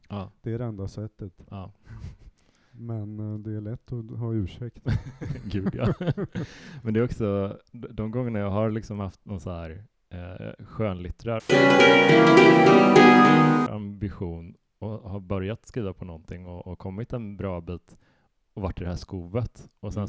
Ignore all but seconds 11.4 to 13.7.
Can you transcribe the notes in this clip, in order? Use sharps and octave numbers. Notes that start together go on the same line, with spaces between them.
C#3 G3 C#4 B4
B4
C#3 G3 C#4 A#4
E3 A#3 E4
E4
E3 A#3 E4 G4
G3 B3 D#4
G3 B3 D#4 G#4
D#3 G#3 D#4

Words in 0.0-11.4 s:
Ja, Det är det enda sättet. ja. Men uh, det är lätt att ha ursäkt. Gud ja. Men det är också de gångerna jag har liksom haft någon så här eh, skönlitterär